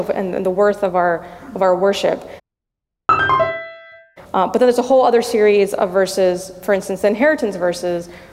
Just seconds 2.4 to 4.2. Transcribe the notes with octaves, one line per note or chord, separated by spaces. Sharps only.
E6
G6
C6
E5